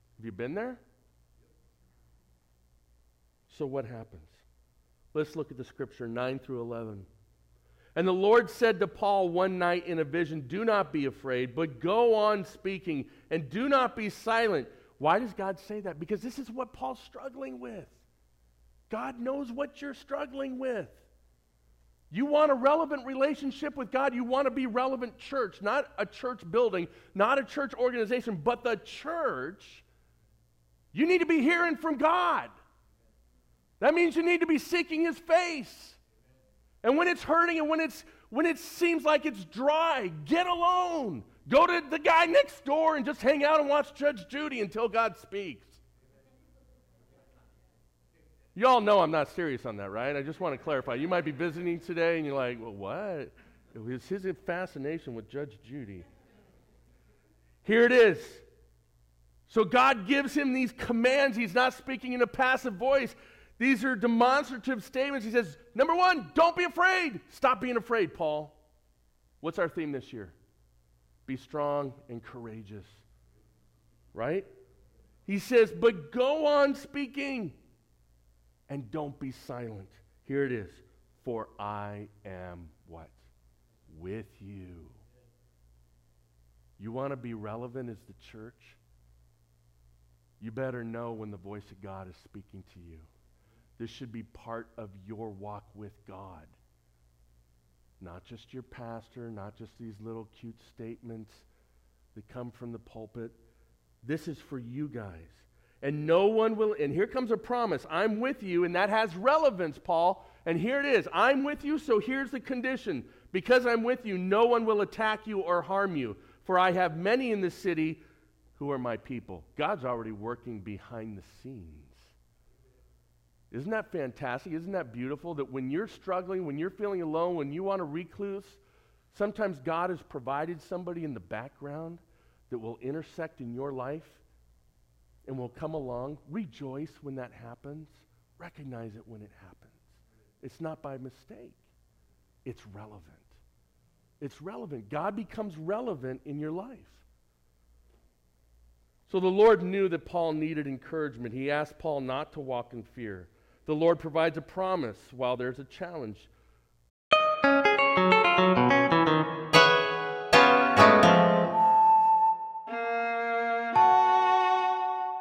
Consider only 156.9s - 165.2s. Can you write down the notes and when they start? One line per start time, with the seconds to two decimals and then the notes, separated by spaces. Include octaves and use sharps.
157.13 D#5
157.44 C#4
157.65 G#4
157.79 C#5
157.97 F#3
158.12 A4
158.24 F4
158.38 F#3
158.57 B2
158.70 C#4
158.92 E3
159.07 D#3
159.53 G#4 B4 C#5 E5 F#5
160.33 B3 C#4 F4 G4 C#5 A5
160.76 G#3 A3 B3 C#4 F#4
161.03 F3 C4
161.52 A5
162.68 A#3
163.76 F#4 A5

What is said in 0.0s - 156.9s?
Have you been there? So what happens? Let's look at the scripture 9 through 11. And the Lord said to Paul one night in a vision, Do not be afraid, but go on speaking, and do not be silent. Why does God say that? Because this is what Paul's struggling with. God knows what you're struggling with. You want a relevant relationship with God. You want to be relevant church, not a church building, not a church organization, but the church. You need to be hearing from God. That means you need to be seeking his face. And when it's hurting and when it's when it seems like it's dry, get alone. Go to the guy next door and just hang out and watch Judge Judy until God speaks. You all know I'm not serious on that, right? I just want to clarify. You might be visiting today and you're like, well, what? It was his fascination with Judge Judy. Here it is. So God gives him these commands. He's not speaking in a passive voice. These are demonstrative statements. He says, number one, don't be afraid. Stop being afraid, Paul. What's our theme this year? Be strong and courageous. Right? He says, but go on speaking and don't be silent. Here it is. For I am what? With you. You want to be relevant as the church? You better know when the voice of God is speaking to you. This should be part of your walk with God. Not just your pastor, not just these little cute statements that come from the pulpit. This is for you guys. And no one will, and here comes a promise I'm with you, and that has relevance, Paul. And here it is I'm with you, so here's the condition. Because I'm with you, no one will attack you or harm you, for I have many in the city who are my people. God's already working behind the scenes. Isn't that fantastic? Isn't that beautiful? That when you're struggling, when you're feeling alone, when you want to recluse, sometimes God has provided somebody in the background that will intersect in your life and will come along. Rejoice when that happens, recognize it when it happens. It's not by mistake, it's relevant. It's relevant. God becomes relevant in your life. So the Lord knew that Paul needed encouragement. He asked Paul not to walk in fear. The Lord provides a promise while there's a challenge.